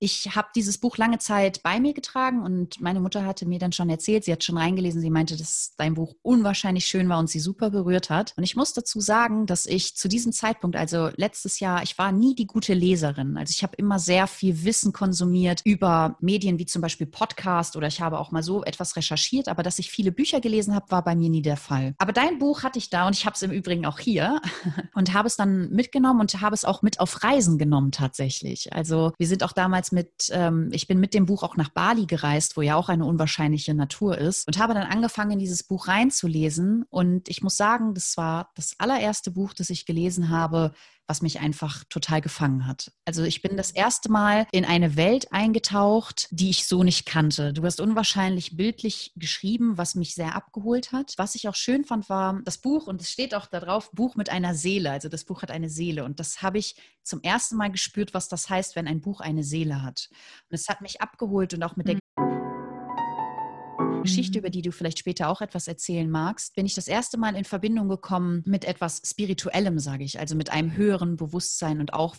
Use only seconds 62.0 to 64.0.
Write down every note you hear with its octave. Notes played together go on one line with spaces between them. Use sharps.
D2 C#3 F#3 B3 B5
B5
A#5
A5
A5
C3 E3 A3 C#6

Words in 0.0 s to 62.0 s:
Ich habe dieses dieses Buch lange Zeit bei mir getragen und meine Mutter hatte mir dann schon erzählt, sie hat schon reingelesen, sie meinte, dass dein Buch unwahrscheinlich schön war und sie super berührt hat. Und ich muss dazu sagen, dass ich zu diesem Zeitpunkt, also letztes Jahr, ich war nie die gute Leserin. Also ich habe immer sehr viel Wissen konsumiert über Medien wie zum Beispiel Podcast oder ich habe auch mal so etwas recherchiert, aber dass ich viele Bücher gelesen habe, war bei mir nie der Fall. Aber dein Buch hatte ich da und ich habe es im Übrigen auch hier und habe es dann mitgenommen und habe es auch mit auf Reisen genommen tatsächlich. Also wir sind auch damals mit ähm, ähm, ich bin mit dem Buch auch nach Bali gereist, wo ja auch eine unwahrscheinliche Natur ist und habe dann angefangen, in dieses Buch reinzulesen. Und ich muss sagen, das war das allererste Buch, das ich gelesen habe, was mich einfach total gefangen hat. Also ich bin das erste Mal in eine Welt eingetaucht, die ich so nicht kannte. Du hast unwahrscheinlich bildlich geschrieben, was mich sehr abgeholt hat. Was ich auch schön fand, war das Buch, und es steht auch da drauf, Buch mit einer Seele. Also das Buch hat eine Seele. Und das habe ich zum ersten Mal gespürt, was das heißt, wenn ein Buch eine Seele hat. Und es hat mich abgeholt und auch mit der mhm.